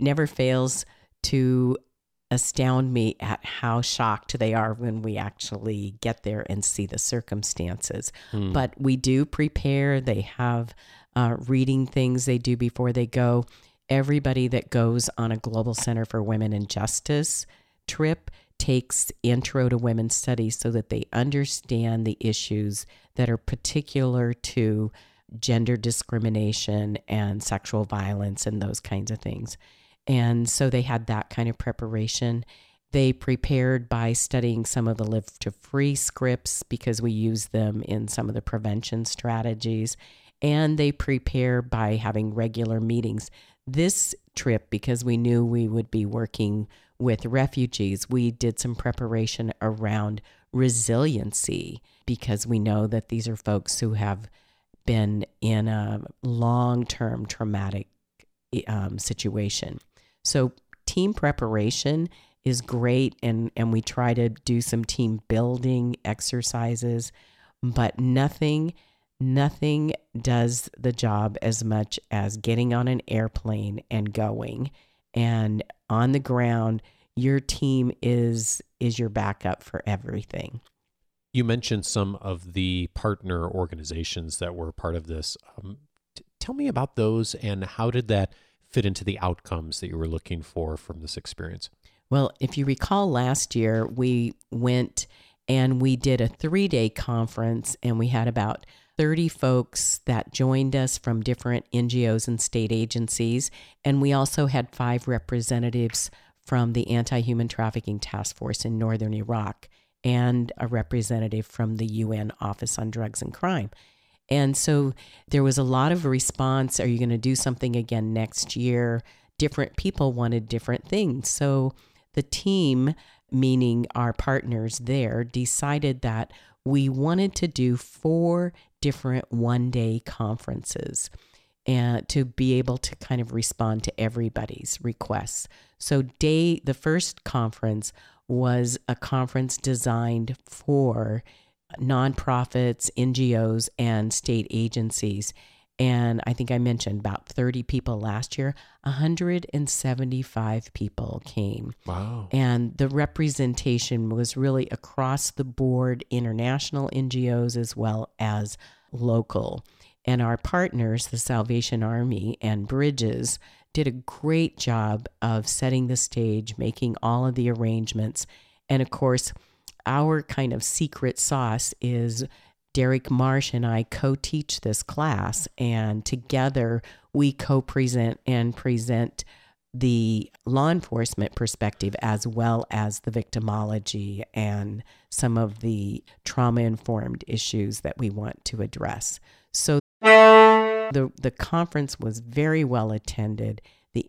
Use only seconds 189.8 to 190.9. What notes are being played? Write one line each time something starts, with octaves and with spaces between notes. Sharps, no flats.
A3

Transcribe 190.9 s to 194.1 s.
the, the conference was very well attended. The